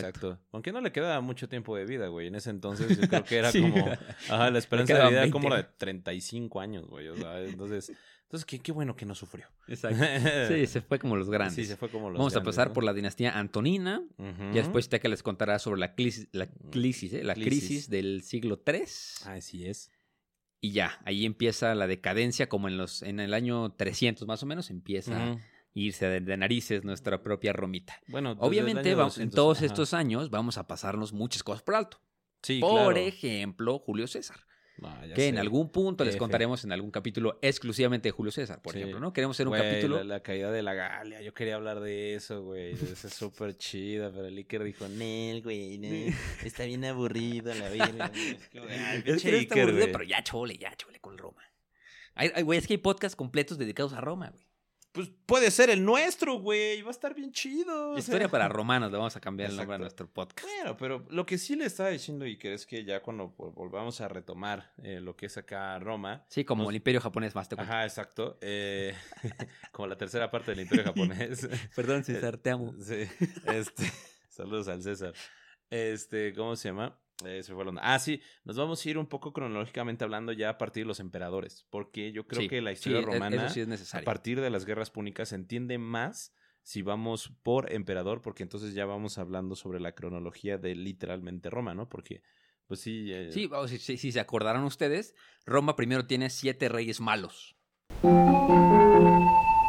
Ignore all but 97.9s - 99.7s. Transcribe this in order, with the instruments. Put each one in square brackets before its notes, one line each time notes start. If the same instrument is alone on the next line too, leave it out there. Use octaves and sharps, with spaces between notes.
[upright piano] F3 [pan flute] G5
[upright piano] C#4 [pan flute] G#5
[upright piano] F3 [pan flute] A5
[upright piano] G#3
F3